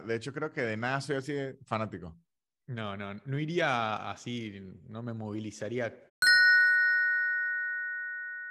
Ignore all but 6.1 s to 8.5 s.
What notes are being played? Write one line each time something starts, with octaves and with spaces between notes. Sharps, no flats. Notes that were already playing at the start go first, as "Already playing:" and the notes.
F#6 A#6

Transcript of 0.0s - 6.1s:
De hecho, creo que de nada soy así de fanático. No, no, no iría así, no me movilizaría